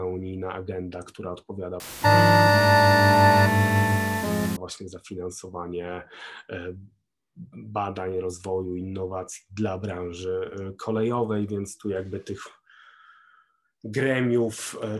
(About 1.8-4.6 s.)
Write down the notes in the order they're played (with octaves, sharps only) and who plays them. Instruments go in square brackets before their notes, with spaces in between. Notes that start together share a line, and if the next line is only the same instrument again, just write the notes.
[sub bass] G#2 [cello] D#3 F3 [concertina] D4 A5 A#5
[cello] G2 A3
[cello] F2 G#2 [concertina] G#3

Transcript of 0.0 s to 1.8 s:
unijna agenda, która odpowiada